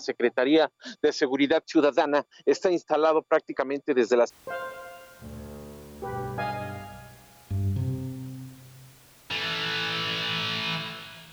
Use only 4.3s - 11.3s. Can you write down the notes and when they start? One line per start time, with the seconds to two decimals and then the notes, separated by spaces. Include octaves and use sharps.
4.47 C5 F5
5.19 D2
6.02 B1 G2 G4 B4
6.38 D#5 F5 G#5
7.50 G2
7.76 C3
9.31 E3 A3